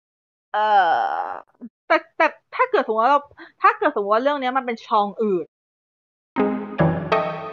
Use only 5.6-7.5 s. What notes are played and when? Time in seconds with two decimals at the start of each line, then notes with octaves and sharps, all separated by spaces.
6.36 G#3 C4 D#4
6.78 F#2 E3 D4 C#5 G5
7.12 A4 D#5 E5 G5 C#6 D#6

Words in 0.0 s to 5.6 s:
เออแต่แต่ถ้าเกิดสมมติว่าเราถ้าเกิดสมมติว่าเรื่องนี้มันเป็นช่องอื่น